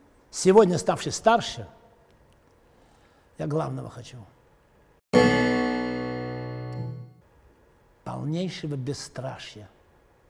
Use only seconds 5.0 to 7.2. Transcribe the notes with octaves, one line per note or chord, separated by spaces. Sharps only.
B1 B2